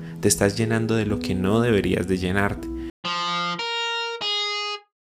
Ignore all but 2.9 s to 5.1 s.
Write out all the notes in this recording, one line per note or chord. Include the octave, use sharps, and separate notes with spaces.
F3
A#4
G#4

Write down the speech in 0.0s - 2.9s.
te estás llenando de lo que no deberías de llenarte.